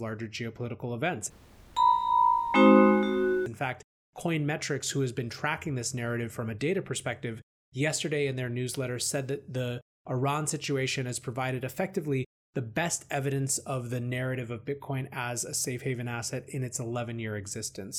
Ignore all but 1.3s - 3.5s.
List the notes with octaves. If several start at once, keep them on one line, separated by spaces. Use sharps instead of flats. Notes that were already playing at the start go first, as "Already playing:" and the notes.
A#5 B5
G#3 C4 D#4 F#4 C5
F#4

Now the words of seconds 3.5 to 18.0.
In fact, Coinmetrics, who has been tracking this narrative from a data perspective, yesterday in their newsletter said that the Iran situation has provided effectively the best evidence of the narrative of Bitcoin as a safe haven asset in its 11 year existence.